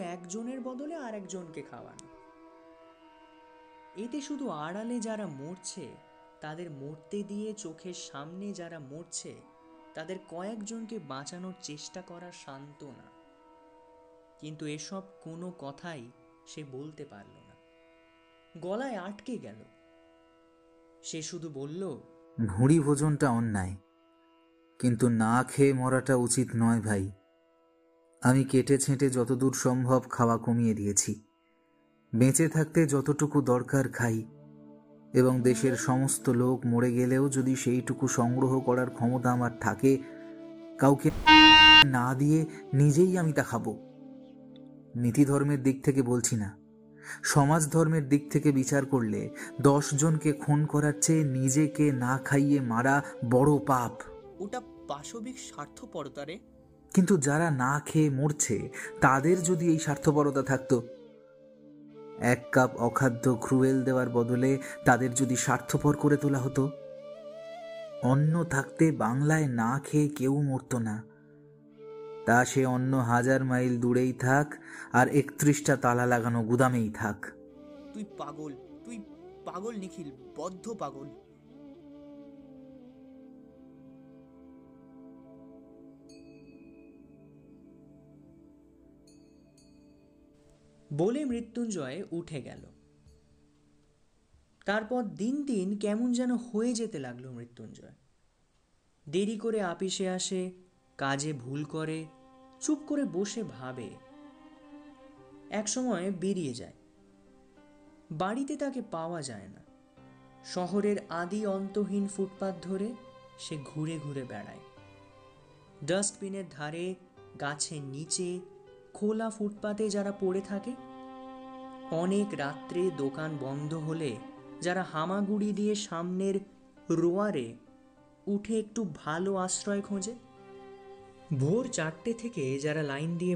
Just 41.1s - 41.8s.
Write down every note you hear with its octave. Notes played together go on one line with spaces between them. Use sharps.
D#4